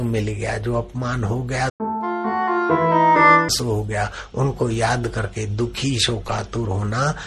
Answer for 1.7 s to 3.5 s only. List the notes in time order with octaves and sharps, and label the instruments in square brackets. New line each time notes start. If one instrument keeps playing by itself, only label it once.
[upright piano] A3
[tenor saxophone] F4
[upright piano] A3 [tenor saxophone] F#4
[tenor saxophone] F4
[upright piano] E3 [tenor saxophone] E4
[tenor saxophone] D#4
[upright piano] E3 [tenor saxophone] D4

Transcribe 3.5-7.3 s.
सो हो गया। उनको याद करके दुखी, शोकातुर होना